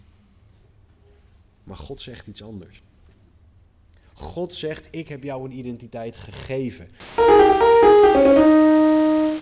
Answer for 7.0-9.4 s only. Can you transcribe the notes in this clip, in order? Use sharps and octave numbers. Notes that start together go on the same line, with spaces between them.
A#4
G#4
G4
G4
A#4
G#4
G4
C#4
C#4
D#4